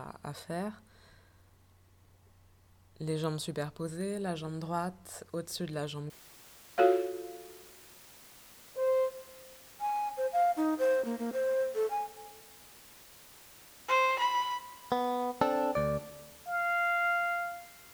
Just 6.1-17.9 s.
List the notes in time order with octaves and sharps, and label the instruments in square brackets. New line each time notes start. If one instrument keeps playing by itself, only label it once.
[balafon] F4 F#4 A4 C#5 F5
[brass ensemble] C5
[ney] G#5
C5
F5
D#4
C5
A#3
A#3
C5
A4
G#5
[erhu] C5
B5
[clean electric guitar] B3
C4 D4 A4
D2 D5
[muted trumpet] F5